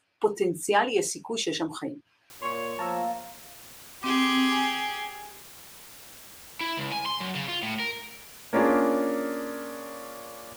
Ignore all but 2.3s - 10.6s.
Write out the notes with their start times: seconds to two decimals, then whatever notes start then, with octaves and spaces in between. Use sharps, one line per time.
2.42 A#2 C#5 C6 C#6
2.79 F3 A#3 A5 A#5 E6
4.03 C4 G4 G#4 D6
4.52 G#5
6.61 E4
6.78 C#2
6.92 G#5
7.06 C6
7.21 F#2
7.35 C#3
7.49 F4
7.63 A2
7.80 A#4
8.53 A#3 C#4 D4 F4 G#4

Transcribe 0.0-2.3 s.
פוטנציאלי יש סיכוי שיש שם חיים,